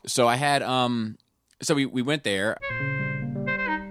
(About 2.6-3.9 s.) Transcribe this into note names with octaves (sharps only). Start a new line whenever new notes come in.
C#5
A#2 C5
C#3
G3
A#3
G3
C5
C5
D#4